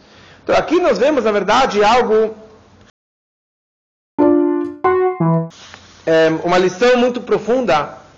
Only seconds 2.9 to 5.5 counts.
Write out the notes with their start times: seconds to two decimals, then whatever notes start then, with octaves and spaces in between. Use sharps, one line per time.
4.19 D4 F4 D5
4.84 F#4 C6
5.20 E3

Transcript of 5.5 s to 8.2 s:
é, uma lição muito profunda